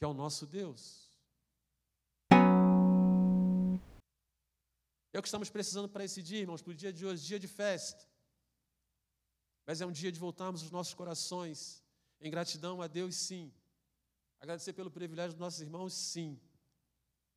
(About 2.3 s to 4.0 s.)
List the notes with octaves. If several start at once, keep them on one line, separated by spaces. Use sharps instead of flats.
F#3 B3 C#4 F#5 G#5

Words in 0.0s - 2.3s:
que é o nosso Deus.